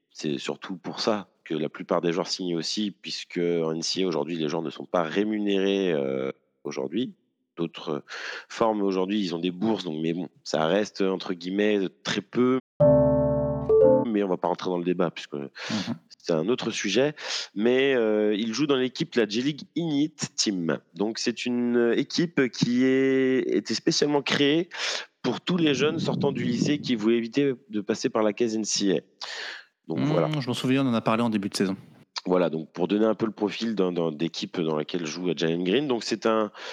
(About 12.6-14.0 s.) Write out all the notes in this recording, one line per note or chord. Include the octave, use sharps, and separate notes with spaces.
D2 C3 A3 D5
A4
C3 A3 D4 C5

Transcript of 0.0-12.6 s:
C'est surtout pour ça que la plupart des joueurs signent aussi, puisque en NCA aujourd'hui, les joueurs ne sont pas rémunérés euh, aujourd'hui. D'autres formes aujourd'hui, ils ont des bourses, donc mais bon, ça reste entre guillemets très peu,